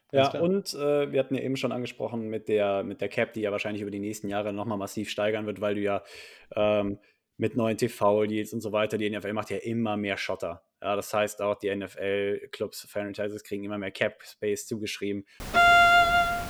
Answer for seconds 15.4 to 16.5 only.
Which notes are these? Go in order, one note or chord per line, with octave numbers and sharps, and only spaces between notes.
F5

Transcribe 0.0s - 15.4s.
Ganz ja, klar. und äh, wir hatten ja eben schon angesprochen mit der, mit der Cap, die ja wahrscheinlich über die nächsten Jahre nochmal massiv steigern wird, weil du ja ähm, mit neuen TV-Deals und so weiter, die NFL macht ja immer mehr Schotter. Ja, das heißt auch, die NFL-Clubs, Franchises kriegen immer mehr Cap-Space zugeschrieben.